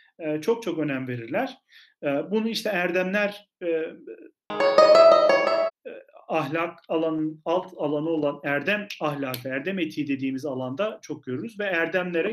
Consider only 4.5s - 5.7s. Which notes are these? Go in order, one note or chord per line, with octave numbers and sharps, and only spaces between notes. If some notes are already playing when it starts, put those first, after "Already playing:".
Already playing: D#3 G#3
C#5
D#5
E5
D#5
C#5
E5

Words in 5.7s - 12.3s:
ahlak alanın alt alanı olan erdem ahlakı, erdem etiği dediğimiz alanda çok görürüz ve erdemlere